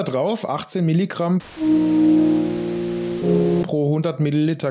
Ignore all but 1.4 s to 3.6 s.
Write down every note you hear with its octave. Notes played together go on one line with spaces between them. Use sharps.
A#2 F3 D#4
E2 C#3 F3